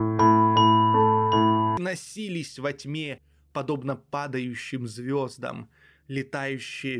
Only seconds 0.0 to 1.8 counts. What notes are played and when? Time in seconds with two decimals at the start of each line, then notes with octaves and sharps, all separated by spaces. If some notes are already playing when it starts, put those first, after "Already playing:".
Already playing: A2
0.19 A2 B5
0.56 A2 B5
0.94 A3
1.32 A2 B5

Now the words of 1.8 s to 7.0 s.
носились во тьме, подобно падающим звездам. Летающие